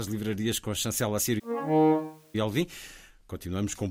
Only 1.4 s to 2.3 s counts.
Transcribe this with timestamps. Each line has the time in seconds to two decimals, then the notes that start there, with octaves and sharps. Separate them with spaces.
1.44 A#3
1.52 C#4
1.61 D#3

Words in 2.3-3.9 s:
e Alvim. Continuamos com